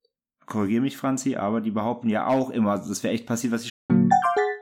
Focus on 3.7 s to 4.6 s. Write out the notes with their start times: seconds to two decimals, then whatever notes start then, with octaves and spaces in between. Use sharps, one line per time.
3.90 A#2 D3 F#3 A#3
4.10 F#5 G5 A6
4.22 F5 C6 D6 F6 G6
4.37 G#4 F#5 A6 B6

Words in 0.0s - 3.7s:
korrigiere mich, Franzi, aber die behaupten ja auch immer, das wäre echt passiert, was sie